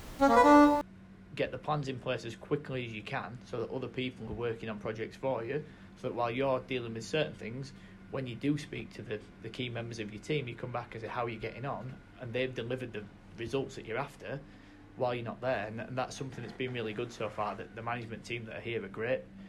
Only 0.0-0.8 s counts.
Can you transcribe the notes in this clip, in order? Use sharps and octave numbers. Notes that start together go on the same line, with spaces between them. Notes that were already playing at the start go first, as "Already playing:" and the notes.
C#4
A#3
B4
D4